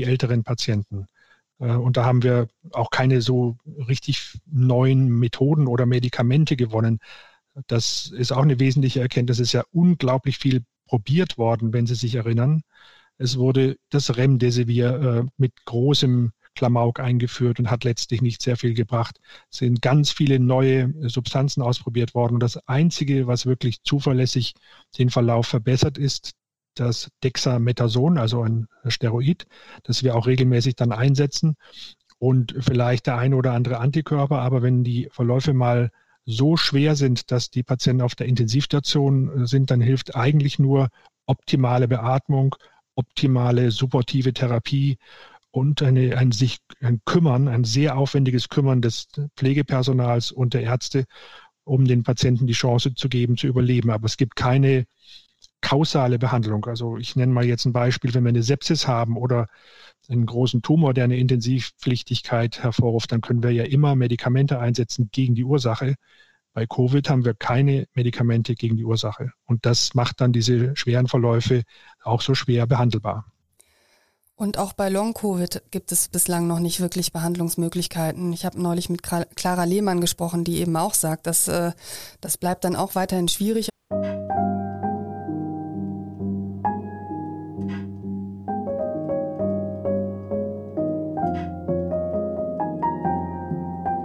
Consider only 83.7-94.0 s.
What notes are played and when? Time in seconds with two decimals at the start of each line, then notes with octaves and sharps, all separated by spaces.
83.90 G2 D#5
84.30 G5
84.37 G2 F5
84.83 G#3 G5
85.28 D#3
85.73 G2
86.20 G2
86.65 G#3 G#5
87.10 D#3
87.57 G2
88.02 G2
88.48 G#3 G5
88.67 C#5
88.79 D#5
88.94 D#3
89.09 C#5
89.39 G2 D#5
89.85 G2 C#5
90.31 G#3 C#5
90.77 D#3 D#5
91.17 G5
91.22 F2 F5
91.68 F2 C#5
91.91 D#5
92.13 G#3 D#5
92.37 D#5
92.60 D#3 G#5
92.82 A#5
93.05 F2 G5
93.51 F2
93.86 G5